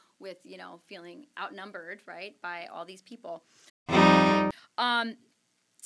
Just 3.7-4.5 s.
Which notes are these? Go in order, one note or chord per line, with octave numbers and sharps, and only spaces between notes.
F2 G3 D#4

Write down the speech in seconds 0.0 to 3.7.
with you know feeling outnumbered, right, by all these people.